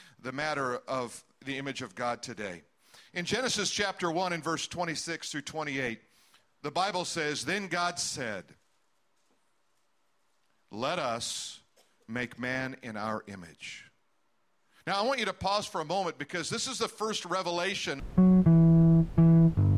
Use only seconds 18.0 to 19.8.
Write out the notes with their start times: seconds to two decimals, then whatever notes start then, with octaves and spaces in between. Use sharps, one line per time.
18.18 F#3
18.46 E3
19.18 E3
19.57 G1